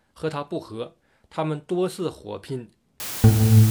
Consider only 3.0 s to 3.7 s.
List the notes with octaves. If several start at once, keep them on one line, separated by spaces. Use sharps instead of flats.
A2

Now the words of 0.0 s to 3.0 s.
和他不和，他们多次火拼。